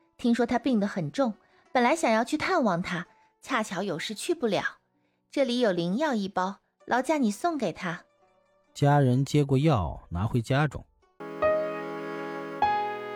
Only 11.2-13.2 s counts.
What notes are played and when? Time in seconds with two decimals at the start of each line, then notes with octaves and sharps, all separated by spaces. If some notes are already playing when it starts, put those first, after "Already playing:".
Already playing: E3 G#3 C#4
11.42 D#5
12.62 B2 G#3 D#4 G#4 G#5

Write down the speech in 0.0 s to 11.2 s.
听说他病得很重，本来想要去探望他，恰巧有事去不了。这里有灵药一包，劳驾你送给他。”家人接过药拿回家中，